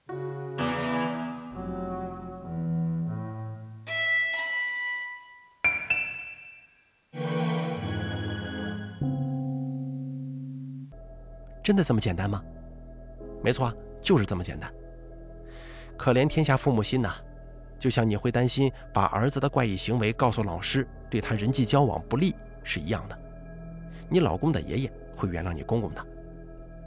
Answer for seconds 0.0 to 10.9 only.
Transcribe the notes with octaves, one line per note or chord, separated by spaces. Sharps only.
C#3 F#4
E2 E3 D5
F1 F#3
E2
A2
E5
B5
D7
E7
D3 E3 A#3 B4 G5 C#6
F2 G#2 F#6 G#6
C#3 B3 C4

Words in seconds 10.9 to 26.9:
真的这么简单吗？没错，就是这么简单。可怜天下父母心呐，就像你会担心把儿子的怪异行为告诉老师，对他人际交往不利是一样的。你老公的爷爷会原谅你公公的，